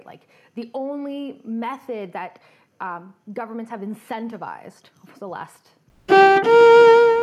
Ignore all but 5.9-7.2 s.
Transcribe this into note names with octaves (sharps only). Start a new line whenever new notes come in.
G4
A#4